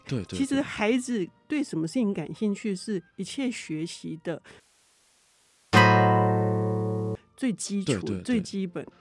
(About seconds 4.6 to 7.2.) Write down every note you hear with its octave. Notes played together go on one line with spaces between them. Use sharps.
A2 F#3 C5 D#5 B5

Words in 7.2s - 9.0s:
最基础、最基本。